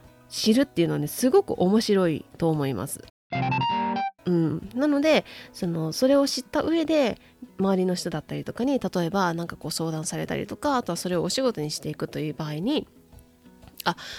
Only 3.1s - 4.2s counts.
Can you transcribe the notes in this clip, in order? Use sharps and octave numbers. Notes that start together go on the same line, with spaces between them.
C2 C3 F3 F5
G5
A5
A#5
A2 G3 A#3
G5